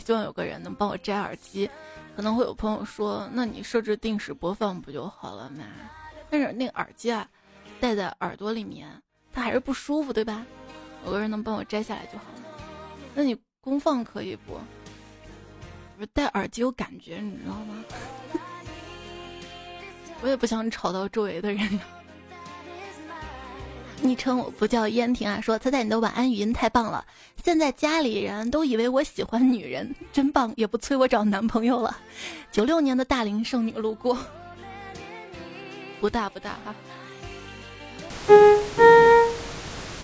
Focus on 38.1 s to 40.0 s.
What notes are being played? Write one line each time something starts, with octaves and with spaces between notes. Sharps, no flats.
G#4
A#4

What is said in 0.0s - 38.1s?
希望有个人能帮我摘耳机。可能会有朋友说，那你设置定时播放不就好了吗？但是那个耳机啊，戴在耳朵里面，它还是不舒服，对吧？有个人能帮我摘下来就好了。那你公放可以不？不戴耳机有感觉，你知道吗？我也不想吵到周围的人。昵称我不叫燕婷啊，说猜猜你的晚安语音太棒了，现在家里人都以为我喜欢女人，真棒，也不催我找男朋友了。九六年的大龄剩女路过，不大不大哈。